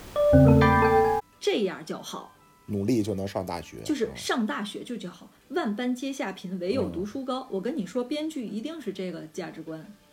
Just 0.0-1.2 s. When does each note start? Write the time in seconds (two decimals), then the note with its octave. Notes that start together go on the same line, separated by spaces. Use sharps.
0.16 D5
0.33 E2 C#3 C4
0.45 A3 A#3 A4
0.61 G5 B5 D6 G6 A6 C7
0.82 A4 G5
1.05 G#5